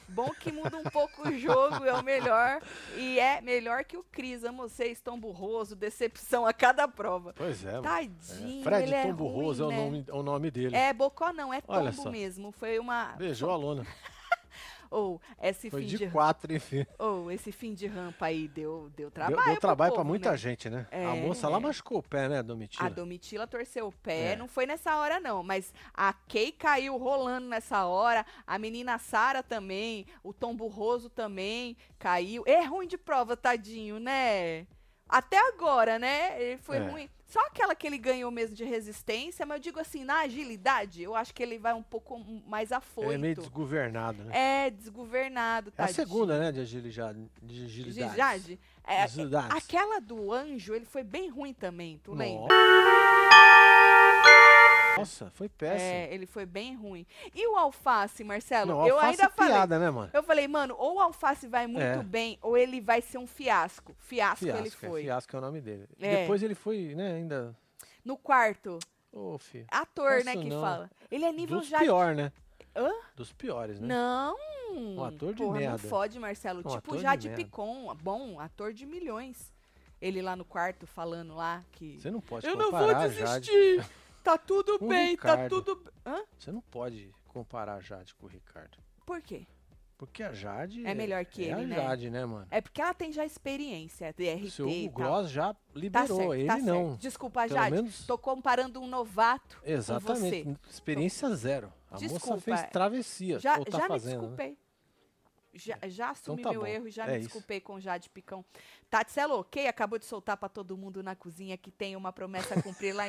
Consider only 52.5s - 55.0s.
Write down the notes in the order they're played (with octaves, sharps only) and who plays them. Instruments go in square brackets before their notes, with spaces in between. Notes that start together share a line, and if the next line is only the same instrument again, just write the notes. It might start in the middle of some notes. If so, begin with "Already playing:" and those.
Already playing: [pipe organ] F#4 A4 [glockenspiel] G6 A#6 F#7
[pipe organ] G4 A#4
[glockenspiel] A5 D6 A6 D#7 G7
[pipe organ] A#4 D5 [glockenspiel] D6 F#6 C7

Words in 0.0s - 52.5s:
Bom que muda um pouco o jogo, é o melhor. E é melhor que o Cris. Amo vocês, tão burroso, decepção a cada prova. Pois é. Tadinho, É, Fred ele é Tom Burroso ruim, é, né? o nome, é o nome dele. É, Bocó não, é tombo mesmo. Foi uma. Beijou a lona. Ou esse Foi fim de de, quatro, enfim. ou esse fim de rampa aí deu, deu Deu, trabalho. deu pro trabalho pra povo, muita né? gente, né? É. A moça lá machucou o pé, né, Domitila? A Domitila torceu o pé, É. não foi nessa hora não, mas a Kay caiu rolando nessa hora, a menina Sara também, o Tom Burroso também caiu. É ruim de prova, tadinho, né? Até agora, né? Ele foi É. ruim. Só aquela que ele ganhou mesmo de resistência, mas eu digo assim, na agilidade, eu acho que ele vai um pouco mais afoito. Ele é meio desgovernado, né? É, desgovernado, É a segunda, né, de agilidade. De agilidade. Agilidade. É, Agilidade. aquela do anjo, ele foi bem ruim também, tu lembra?